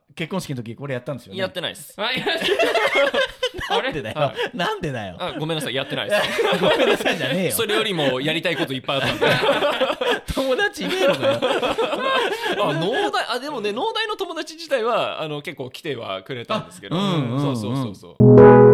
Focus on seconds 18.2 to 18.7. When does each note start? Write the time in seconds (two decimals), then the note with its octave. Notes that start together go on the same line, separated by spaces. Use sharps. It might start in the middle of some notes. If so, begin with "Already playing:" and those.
Already playing: B2 G#3
18.37 G#4 B4